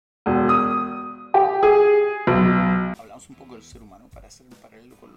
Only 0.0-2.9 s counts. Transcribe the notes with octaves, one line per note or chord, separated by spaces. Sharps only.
E1
D#6
G4
G#4
B1